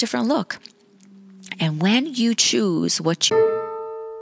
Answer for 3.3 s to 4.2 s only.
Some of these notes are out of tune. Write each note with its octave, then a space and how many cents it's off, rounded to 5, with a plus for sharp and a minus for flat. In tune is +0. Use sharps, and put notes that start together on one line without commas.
A4 +20 D#5 +0